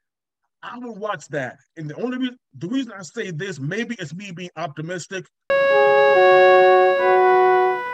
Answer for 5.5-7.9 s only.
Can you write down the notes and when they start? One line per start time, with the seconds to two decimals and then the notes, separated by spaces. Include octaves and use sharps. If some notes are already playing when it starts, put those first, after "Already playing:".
Already playing: C#5
5.72 G#4
6.15 F#4
7.00 F#4 B4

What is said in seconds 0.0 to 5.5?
I will watch that, and the only reason the reason I say this, maybe it's me being optimistic.